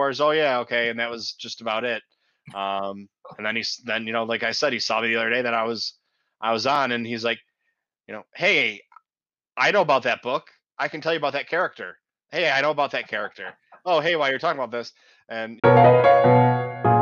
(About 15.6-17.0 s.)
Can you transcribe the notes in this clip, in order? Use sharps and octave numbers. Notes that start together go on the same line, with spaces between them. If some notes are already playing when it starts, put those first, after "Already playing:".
B2 A#4 C#5
F5
B4 D#5
C#5 F5
B2
A#2 F4 G#4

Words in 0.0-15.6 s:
Wars? Oh yeah, okay. And that was just about it. Um, and then he's then you know, like I said, he saw me the other day that I was I was on, and he's like, you know, hey, I know about that book. I can tell you about that character. Hey, I know about that character. Oh hey, while you're talking about this, and